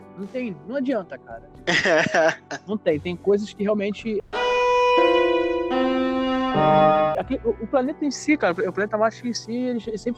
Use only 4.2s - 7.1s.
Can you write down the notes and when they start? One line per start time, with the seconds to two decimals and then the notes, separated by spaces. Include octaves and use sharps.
4.32 B4
4.97 E4 F4 C5
5.70 C4
6.54 D3 D#3 G3 A4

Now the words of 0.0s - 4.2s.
Não tem, não adianta, cara. não tem, tem coisas que realmente.